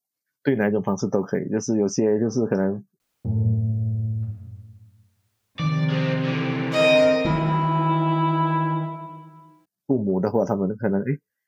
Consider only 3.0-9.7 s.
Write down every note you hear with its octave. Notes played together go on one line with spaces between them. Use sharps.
F#2 A2
C3 D#3 F3 D5
G#3 C4
D3 E3
C4 A#4 D#5
D#3 E3 F#3 E4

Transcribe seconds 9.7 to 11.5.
父母的话，他们可能诶